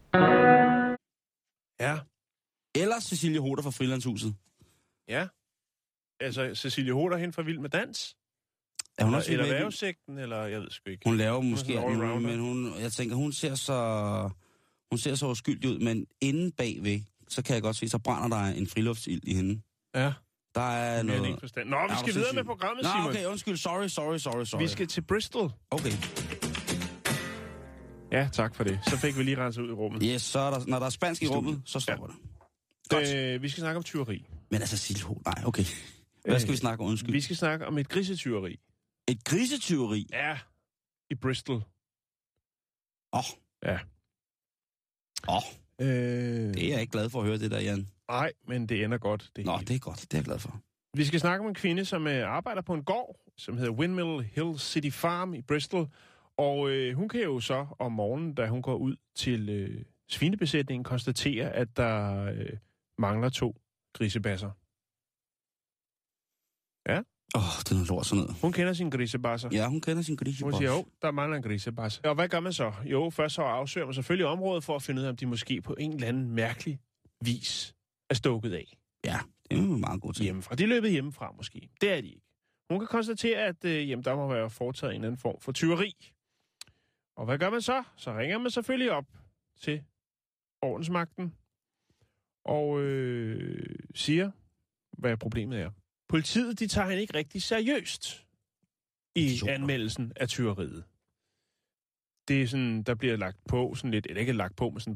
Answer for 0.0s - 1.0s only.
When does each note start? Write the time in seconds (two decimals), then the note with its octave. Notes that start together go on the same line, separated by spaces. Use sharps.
0.14 F#3
0.21 D#3
0.27 B3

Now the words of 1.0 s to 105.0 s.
Ja, eller Cecilie Hoder fra Frilandshuset. ja. Altså, Cecilie Hoder hen fra Vild med Dans? Er hun Eller, også eller værvesigten, eller jeg ved sgu ikke. Hun laver måske muligt, allrounder. men hun, jeg tænker, hun ser så, hun ser så uskyldig ud, men inde bagved, så kan jeg godt se, så brænder der en friluftsild i hende. Ja, Der er noget... ikke forstand. Nå, vi skal videre med programmet, Nå, Simon. okay, undskyld. Sorry, sorry, sorry, sorry. Vi skal til Bristol. Okay. Ja, tak for det. Så fik vi lige renset ud i rummet. Yes, så er der, når der er spansk i rummet, så stopper ja. det. Godt. Øh, vi skal snakke om tyveri. Men altså, Silho, nej, okay. Hvad skal vi snakke om? Undskyld. Vi skal snakke om et grisetyveri. Et grisetyveri? Ja, i Bristol. Åh. Oh. Ja. Åh, oh, Øh, det er jeg ikke glad for at høre, det der, Jan. Nej, men det ender godt. Det Nå, hele. det er godt. Det er jeg glad for. Vi skal snakke om en kvinde, som øh, arbejder på en gård, som hedder Windmill Hill City Farm i Bristol. Og øh, hun kan jo så om morgenen, da hun går ud til øh, svinebesætningen, konstatere, at der øh, mangler to grisebasser. Åh, oh, det er noget lort sådan noget. Hun kender sine grisebasser. Ja, hun kender sin grise. Hun siger, jo, der mangler en grisebasse. Og hvad gør man så? Jo, først så afsøger man selvfølgelig området for at finde ud af, om de måske på en eller anden mærkelig vis er stukket af Ja, det er jo meget god hjemmefra. De er løbet hjemmefra måske. Det er de ikke. Hun kan konstatere, at øh, jamen, der må være foretaget en eller anden form for tyveri. Og hvad gør man så? Så ringer man selvfølgelig op til ordensmagten og øh, siger, hvad problemet er. Politiet de tager hende ikke rigtig seriøst i Idioter. anmeldelsen af tyveriet. Det er sådan, der bliver lagt på, sådan lidt, eller ikke lagt på, men sådan